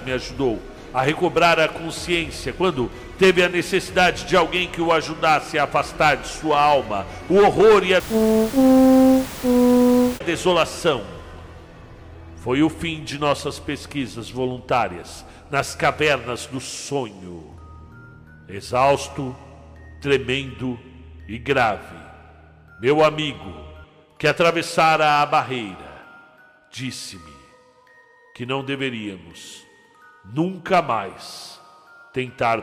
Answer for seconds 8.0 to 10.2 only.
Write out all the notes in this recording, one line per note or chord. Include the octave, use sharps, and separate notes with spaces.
A3
C4
B3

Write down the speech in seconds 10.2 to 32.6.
desolação. Foi o fim de nossas pesquisas voluntárias nas cavernas do sonho. Exausto, tremendo e grave, meu amigo, que atravessara a barreira, disse-me que não deveríamos nunca mais tentar